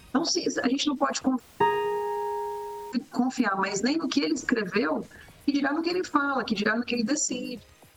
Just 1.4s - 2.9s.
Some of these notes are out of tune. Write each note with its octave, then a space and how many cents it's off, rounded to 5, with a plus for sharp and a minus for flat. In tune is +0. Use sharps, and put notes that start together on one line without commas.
G#4 -10 A#5 +0